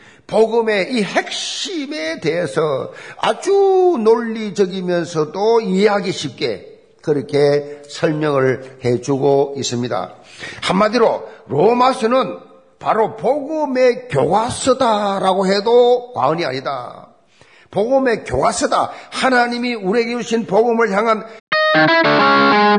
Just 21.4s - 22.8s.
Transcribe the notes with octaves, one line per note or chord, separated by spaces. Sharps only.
D#5
D#3
E4
A3 D4
G#3 C#4
G#3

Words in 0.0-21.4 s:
복음의 이 핵심에 대해서 아주 논리적이면서도 이해하기 쉽게 그렇게 설명을 해주고 있습니다. 한마디로 로마서는 바로 복음의 교과서다라고 해도 과언이 아니다. 복음의 교과서다. 하나님이 우리에게 주신 복음을 향한